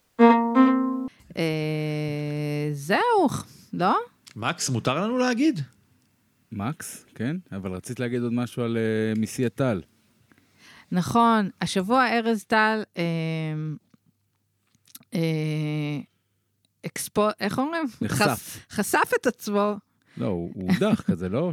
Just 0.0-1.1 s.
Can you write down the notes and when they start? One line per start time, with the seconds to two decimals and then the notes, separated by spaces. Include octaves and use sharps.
0.20 A#3
0.56 C4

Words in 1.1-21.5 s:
אה, זהו, לא? מקס, מותר לנו להגיד? מקס, כן? אבל רצית להגיד עוד משהו על אה, מיסי הטל. נכון, השבוע ארז טל, אה, אה, אקספו, איך אומרים? נחשף. חש- חשף את עצמו לא, הוא הודח כזה, לא?